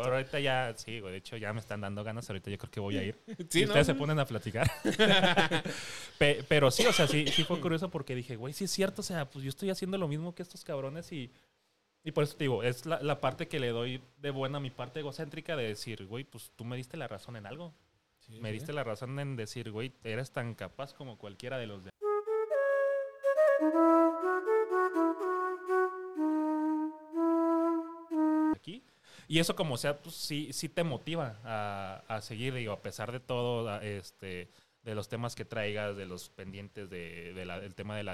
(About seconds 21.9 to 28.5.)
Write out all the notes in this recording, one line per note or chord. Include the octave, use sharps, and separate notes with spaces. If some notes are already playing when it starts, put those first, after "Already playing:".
G#4
A4
D#5
C#5
C#5
D#5
C#5
D#4
E4
F#4
A4
F#4
E4
G#4
F#4
F#4
D#4
E4
E4
D#4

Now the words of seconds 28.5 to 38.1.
aquí. Y eso como sea, pues sí, sí te motiva a, a seguir, digo, a pesar de todo, este, de los temas que traigas, de los pendientes de, de la- del tema de la